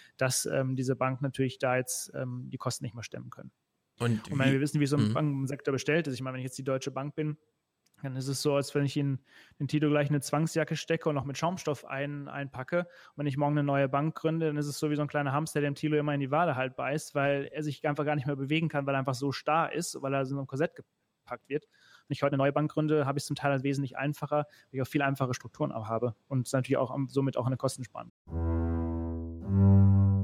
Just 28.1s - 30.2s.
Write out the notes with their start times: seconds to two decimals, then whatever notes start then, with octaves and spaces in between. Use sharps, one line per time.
28.30 E2
29.44 G2